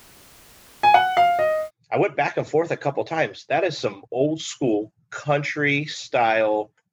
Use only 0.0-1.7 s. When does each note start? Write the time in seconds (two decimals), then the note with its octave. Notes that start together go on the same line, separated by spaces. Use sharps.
0.83 G#5
0.94 F#5
1.17 F5
1.39 D#5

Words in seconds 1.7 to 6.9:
I went back and forth a couple times. That is some old school country style